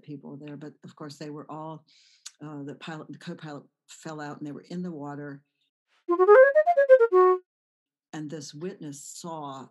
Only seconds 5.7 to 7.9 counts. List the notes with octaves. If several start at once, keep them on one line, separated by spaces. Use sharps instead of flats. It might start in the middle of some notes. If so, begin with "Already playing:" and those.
F4
F#4
G#4
C5
C#5
D#5
F5
C#5
C5
A#4
F#4